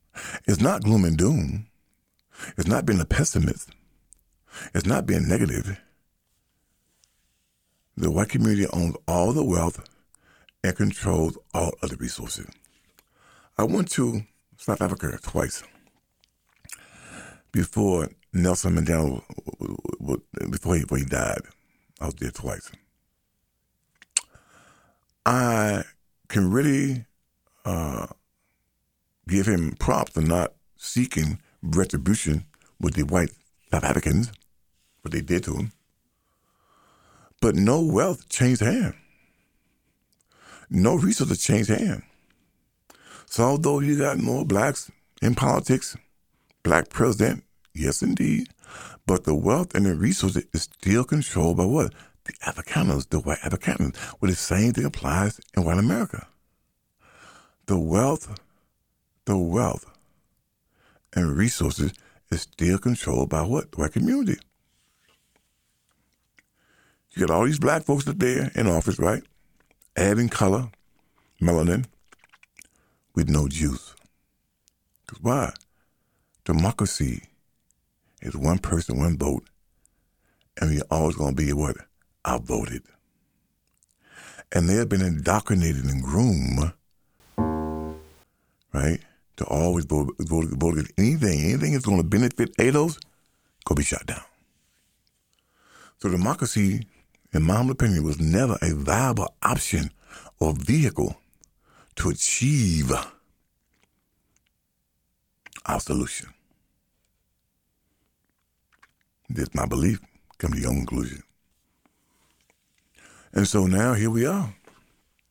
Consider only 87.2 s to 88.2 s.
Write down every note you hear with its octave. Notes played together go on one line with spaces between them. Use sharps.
D#2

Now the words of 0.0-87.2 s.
It's not gloom and doom. It's not being a pessimist. It's not being negative. The white community owns all the wealth and controls all of the resources. I went to South Africa twice before Nelson Mandela, before he, before he died. I was there twice. I can really uh, give him props for not seeking retribution with the white South Africans, what they did to him. But no wealth changed hands. No resources changed hands. So although you got more blacks in politics, black president, yes indeed, but the wealth and the resources is still controlled by what? The Afrikaners, the white Afrikaners. Well, the same thing applies in white America. The wealth, the wealth and resources is still controlled by what? The white community. You got all these black folks up there in office, right? Adding color, melanin, with no juice. Because why? Democracy is one person, one vote, and you're always going to be what? Outvoted. And they have been indoctrinated and groomed,